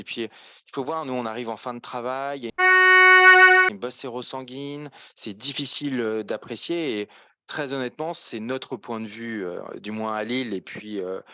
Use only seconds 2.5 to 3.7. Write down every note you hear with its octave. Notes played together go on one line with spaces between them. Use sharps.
F#4